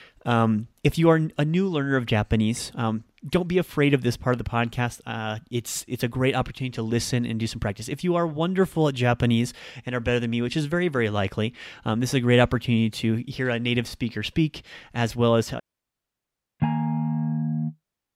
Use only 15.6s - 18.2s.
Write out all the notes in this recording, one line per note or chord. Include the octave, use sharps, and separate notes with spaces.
D#3 A#3 G#5 A#5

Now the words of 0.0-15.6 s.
um, if you are a new learner of Japanese, um, don't be afraid of this part of the podcast. Uh, it's it's a great opportunity to listen and do some practice. If you are wonderful at Japanese and are better than me, which is very very likely, um, this is a great opportunity to hear a native speaker speak as well as